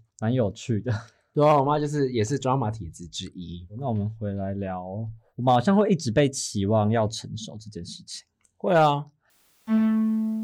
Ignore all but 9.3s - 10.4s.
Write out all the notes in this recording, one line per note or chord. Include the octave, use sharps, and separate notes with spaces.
A3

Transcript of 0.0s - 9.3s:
蛮有趣的。对啊，我妈就是也是 drama 体质之一。那我们回来聊，我们好像会一直被期望要成熟这件事情。会啊，